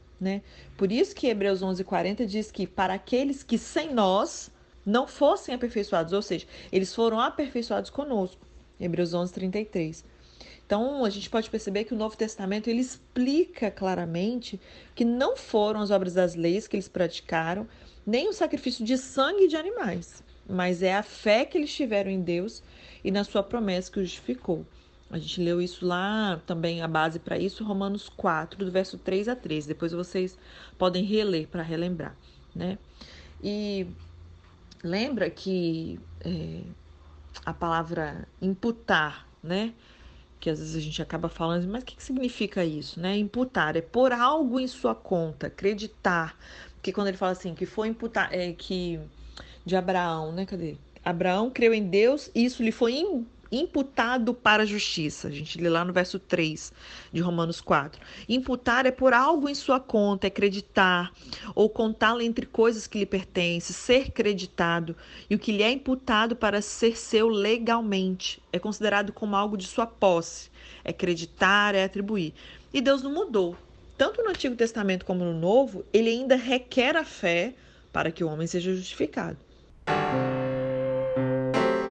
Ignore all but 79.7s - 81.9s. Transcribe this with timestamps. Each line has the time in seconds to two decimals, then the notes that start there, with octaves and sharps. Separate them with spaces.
79.87 G#1 G2 D3 G#5
80.12 C3 C5
81.16 C3
81.54 F#3 A3 C4 G4 A4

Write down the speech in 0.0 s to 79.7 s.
Né? Por isso que Hebreus 11:40 diz que para aqueles que sem nós não fossem aperfeiçoados, ou seja, eles foram aperfeiçoados conosco. Hebreus 11:33. Então, a gente pode perceber que o Novo Testamento ele explica claramente que não foram as obras das leis que eles praticaram, nem o sacrifício de sangue de animais, mas é a fé que eles tiveram em Deus e na sua promessa que os justificou. A gente leu isso lá também, a base para isso, Romanos 4, do verso 3 a 13. Depois vocês podem reler para relembrar, né? E lembra que é, a palavra imputar, né? Que às vezes a gente acaba falando, mas o que, que significa isso, né? Imputar é pôr algo em sua conta, acreditar. Porque quando ele fala assim, que foi imputar, é que de Abraão, né? Cadê? Abraão creu em Deus e isso lhe foi imputado para a justiça. A gente lê lá no verso 3 de Romanos 4. Imputar é por algo em sua conta, é acreditar, ou contá-lo entre coisas que lhe pertencem, ser creditado, e o que lhe é imputado para ser seu legalmente é considerado como algo de sua posse. É acreditar, é atribuir. E Deus não mudou. Tanto no Antigo Testamento como no Novo, ele ainda requer a fé para que o homem seja justificado.